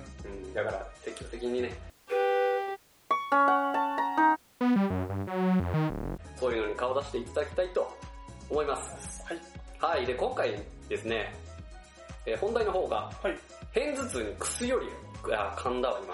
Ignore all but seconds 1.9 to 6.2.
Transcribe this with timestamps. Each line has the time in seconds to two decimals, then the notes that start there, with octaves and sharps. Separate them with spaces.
2.10 G4 B4
3.11 C#6
3.32 C#4
3.48 F#5
3.74 A5
3.98 A#5
4.17 D#4
4.61 B3
4.76 G3
4.90 F#2
5.09 G2
5.27 F#3
5.60 F2
5.74 D#3
5.90 D1
6.04 F#1